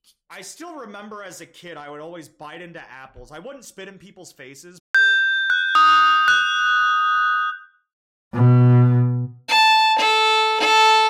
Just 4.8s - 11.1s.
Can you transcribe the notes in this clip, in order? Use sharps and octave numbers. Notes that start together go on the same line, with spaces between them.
G6
F#6
D#6
F#6
B2
A5
A4
A4